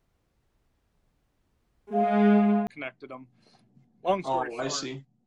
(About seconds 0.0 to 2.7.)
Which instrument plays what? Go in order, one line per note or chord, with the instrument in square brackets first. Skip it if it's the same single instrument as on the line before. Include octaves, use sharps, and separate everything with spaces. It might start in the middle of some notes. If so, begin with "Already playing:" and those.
[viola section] G#3 [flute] F5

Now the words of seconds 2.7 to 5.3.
connected them. Long story Oh, story I see.